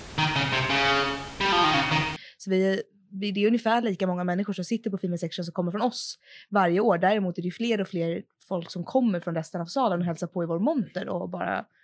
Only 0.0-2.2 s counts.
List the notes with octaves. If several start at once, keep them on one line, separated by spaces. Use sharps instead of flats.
D#3
C#3
C3
C#3
G3
F3
D#3
C#3
D#3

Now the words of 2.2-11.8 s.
Så vi, vi, det är ungefär lika många människor som sitter på Female Section som kommer från oss varje år. Däremot är det fler och fler folk som kommer från resten av salen och hälsar på i vår monter och bara,